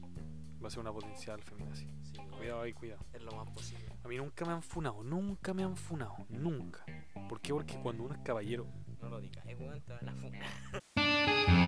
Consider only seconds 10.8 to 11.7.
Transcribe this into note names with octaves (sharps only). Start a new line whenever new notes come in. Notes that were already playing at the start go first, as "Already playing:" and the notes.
D4
G#4
F2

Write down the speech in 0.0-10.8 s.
Va a ser una potencial feminazi. Sí, Cuidado ahí, cuidado. Es lo más posible. A mí nunca me han funado, nunca me han funado, nunca. ¿Por qué? Porque cuando uno es caballero. No lo digas, eh, weón, te van a funar.